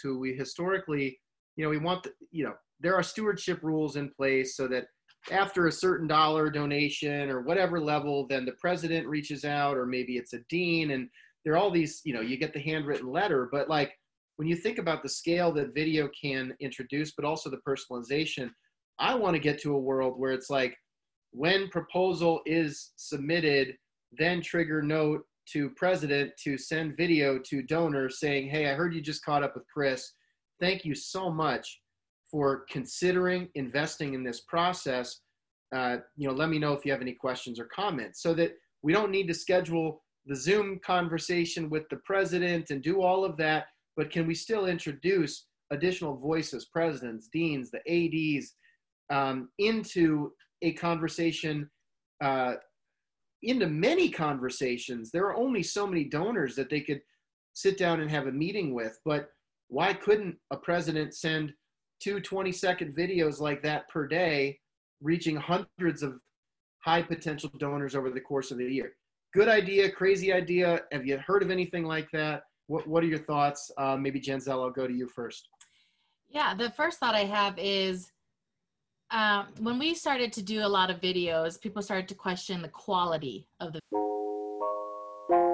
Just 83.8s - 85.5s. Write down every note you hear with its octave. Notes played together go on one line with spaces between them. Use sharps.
D#4 G#4 C5 F#5 A#5
C5 D#5 A#5 C#6
F4 C5 F5 G#5 C6